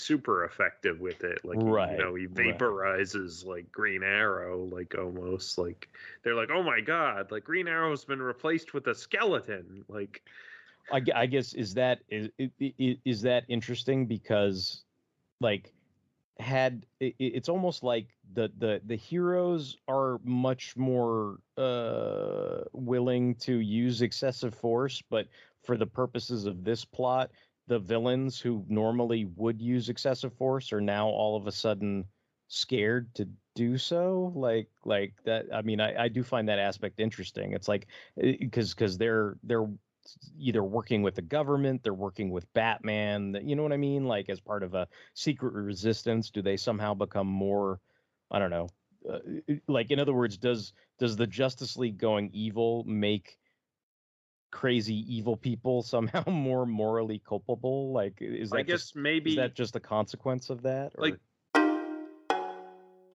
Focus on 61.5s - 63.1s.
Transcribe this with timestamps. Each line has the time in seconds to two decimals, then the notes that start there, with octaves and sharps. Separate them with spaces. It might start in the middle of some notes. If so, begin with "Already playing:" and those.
61.55 D#4 F4 G4
62.30 F#3 G#5